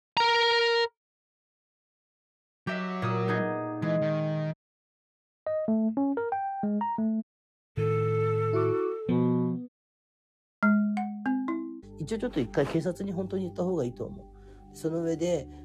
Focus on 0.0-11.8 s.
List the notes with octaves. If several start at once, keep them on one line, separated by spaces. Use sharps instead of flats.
A#4 A#5
F#3 G4 E5
A#2 D#6 E6
B3 D#4 G#4
E3 G#3
D#3
D#5
A3
C#4
A#4
G5
G#3
A#5
A3
A2 D#3 A4
E4 F#4 D6
B2 F3 B3
G#3
F#5
C4
E4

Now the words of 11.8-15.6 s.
一応ちょっと一回警察に本当に言った方がいいと思う。その上で、